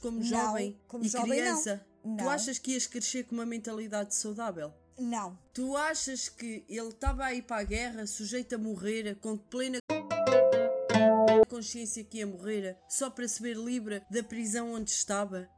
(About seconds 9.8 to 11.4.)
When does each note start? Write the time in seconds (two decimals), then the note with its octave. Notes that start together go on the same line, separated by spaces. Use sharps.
9.90 D#4
10.11 E4
10.27 C4
10.32 B3
10.52 A#3
10.90 A#3
10.94 A3
11.28 A3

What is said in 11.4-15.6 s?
consciência que ia morrer, só para se ver livre da prisão onde estava?